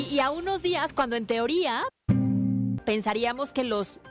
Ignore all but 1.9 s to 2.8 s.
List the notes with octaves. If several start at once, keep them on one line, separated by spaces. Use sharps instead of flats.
A#2 G3 B3 C4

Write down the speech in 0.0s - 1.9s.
y, a unos días, cuando en teoría